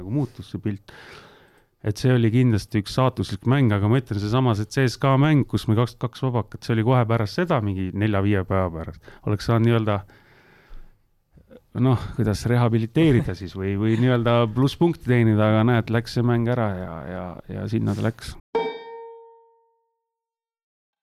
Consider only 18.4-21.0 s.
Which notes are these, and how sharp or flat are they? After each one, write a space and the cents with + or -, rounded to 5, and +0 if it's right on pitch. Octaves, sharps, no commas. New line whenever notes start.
A#4 -25 G5 +0